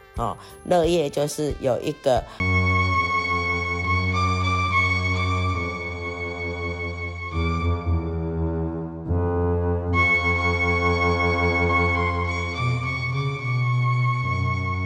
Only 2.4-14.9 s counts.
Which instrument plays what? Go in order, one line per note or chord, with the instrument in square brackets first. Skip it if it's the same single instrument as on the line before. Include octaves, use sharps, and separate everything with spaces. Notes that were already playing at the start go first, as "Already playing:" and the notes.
Already playing: [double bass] F#2 [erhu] C#6
[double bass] F2
[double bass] F#2 [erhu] C#6
[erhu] D6
D6
[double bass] F#2 [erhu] C#6
[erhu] D6
[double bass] F2 [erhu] C#6
[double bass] E2 [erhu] D6
[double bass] F2
E2
F2
[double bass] F2 [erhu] C#6
[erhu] C#6
C#6
C6
C#6
[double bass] B2 [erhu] D6
[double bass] C3 [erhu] C#6
[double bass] C#3 [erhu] D6
[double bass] B2 [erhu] C#6
[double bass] F#2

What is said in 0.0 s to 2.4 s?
哦，乐业就是有一个